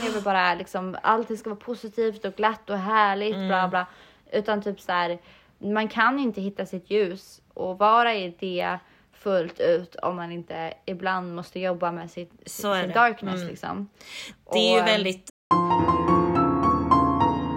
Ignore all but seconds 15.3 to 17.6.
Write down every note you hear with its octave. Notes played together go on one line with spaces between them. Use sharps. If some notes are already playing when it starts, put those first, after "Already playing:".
F3 C6
A#5
E2
C6
F3 C#6
C#3 E6
E1 C#6
C#3 C6
E2 A#5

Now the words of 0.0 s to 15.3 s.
Jag vill bara liksom allting ska vara positivt och glatt och härligt, bla bla. Utan typ så här, man kan inte hitta sitt ljus och vara i det fullt ut om man inte ibland måste jobba med sitt, sin darkness Mm. liksom. Det är ju Och, väldigt...